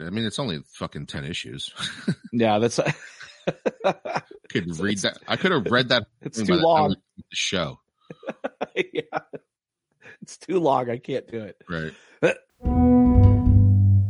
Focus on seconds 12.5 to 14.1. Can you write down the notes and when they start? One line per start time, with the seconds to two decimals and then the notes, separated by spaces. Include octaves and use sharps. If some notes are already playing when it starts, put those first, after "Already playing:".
12.65 E2 B2 B3
13.06 F2
13.14 G2
13.23 F2
13.46 G2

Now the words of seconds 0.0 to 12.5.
I mean, it's only fucking ten issues. yeah, that's could read that. I could have read that. it's too long. The show, yeah, it's too long. I can't do it. right?